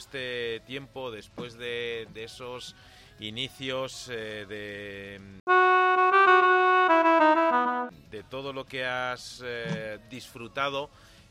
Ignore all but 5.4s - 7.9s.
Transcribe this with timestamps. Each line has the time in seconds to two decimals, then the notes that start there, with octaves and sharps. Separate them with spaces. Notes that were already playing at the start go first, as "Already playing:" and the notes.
5.49 F#4
5.97 F#4
6.12 G4
6.27 F#4
6.42 F#4
6.89 E4
7.04 E4
7.20 D#4
7.36 E4
7.52 B3
7.66 B3